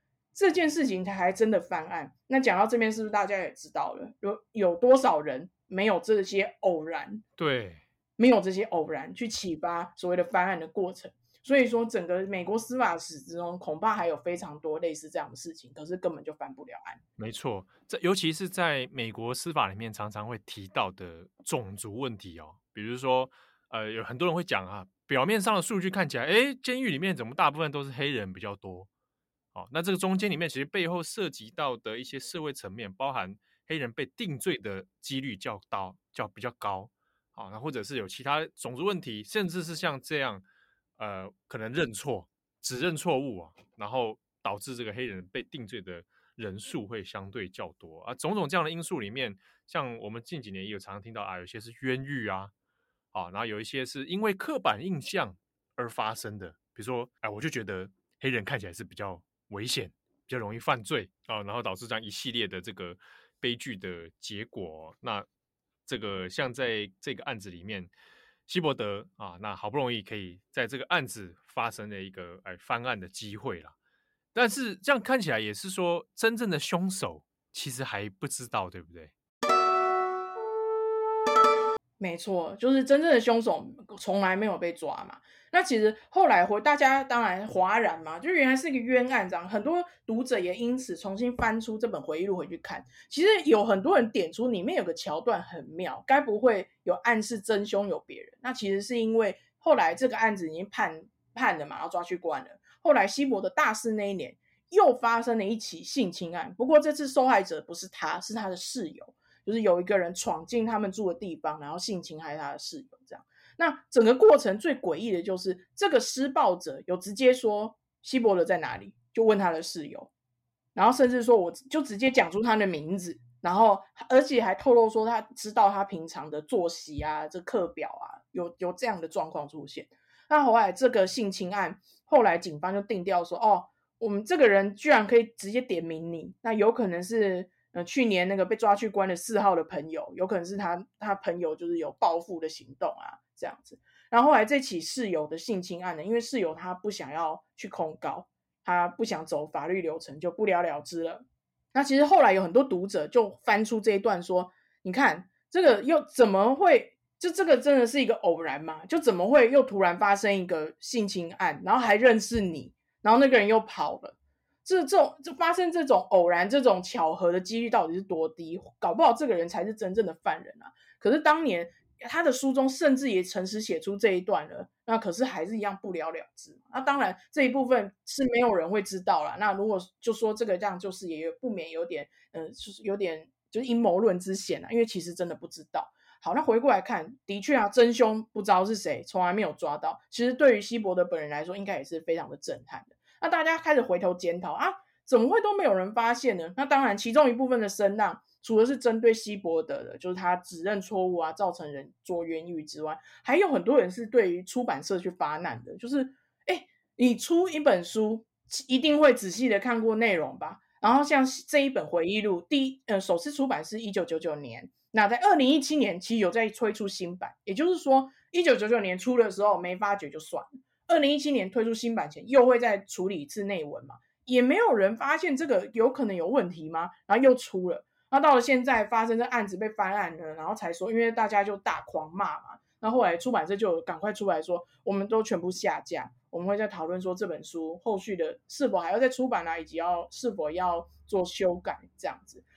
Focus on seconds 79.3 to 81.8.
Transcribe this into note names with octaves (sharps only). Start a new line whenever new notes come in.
D5
F#4 E5
A4
D5
E5
D5